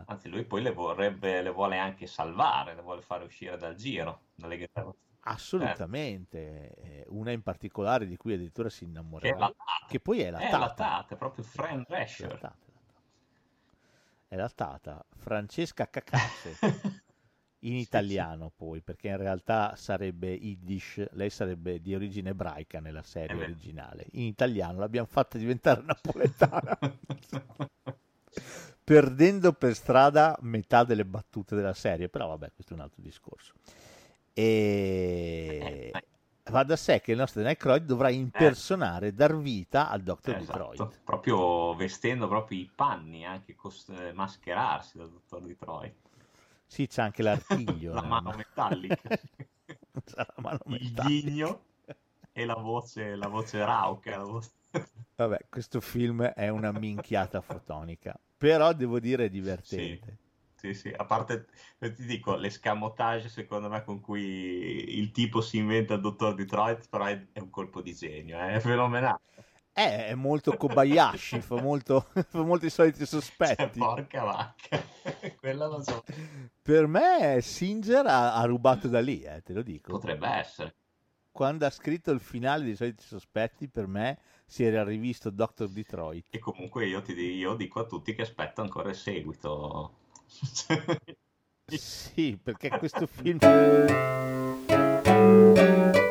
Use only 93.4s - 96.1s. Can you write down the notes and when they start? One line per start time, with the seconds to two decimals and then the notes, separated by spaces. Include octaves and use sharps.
93.42 D3 C#4 E4
93.88 C3
94.69 C#3 E4
95.05 A2 G3 F#4
95.56 F#3 D#4 G4
95.94 B4 D5